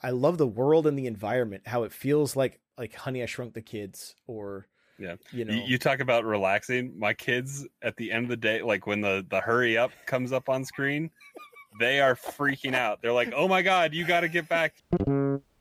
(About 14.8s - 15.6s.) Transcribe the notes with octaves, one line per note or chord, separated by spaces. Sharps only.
F3
G2
C#3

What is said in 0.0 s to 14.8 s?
I love the world and the environment, how it feels like like Honey I Shrunk the Kids or Yeah. You know, You, talk about relaxing. My kids at the end of the day, like when the the hurry up comes up on screen, they are freaking out. They're like, "Oh my god, you got to get back!